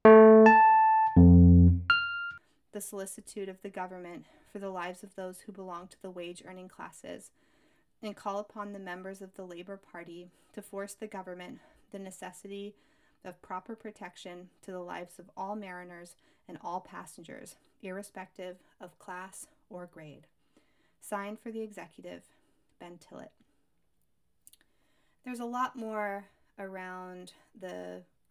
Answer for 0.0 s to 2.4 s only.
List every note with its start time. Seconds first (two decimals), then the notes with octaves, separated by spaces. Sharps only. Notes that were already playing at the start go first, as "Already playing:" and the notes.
0.05 A3
0.46 A5
1.17 F2
1.90 F6